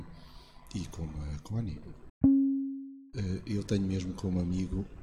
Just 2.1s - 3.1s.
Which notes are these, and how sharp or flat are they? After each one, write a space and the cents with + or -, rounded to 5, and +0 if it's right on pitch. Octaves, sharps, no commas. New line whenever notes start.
C#4 -30